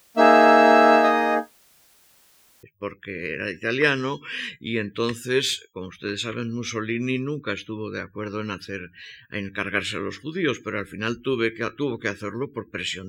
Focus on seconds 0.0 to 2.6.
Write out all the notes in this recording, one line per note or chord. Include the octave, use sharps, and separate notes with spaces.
A#3 D#4 G#4 E5 E6
D#5 D#6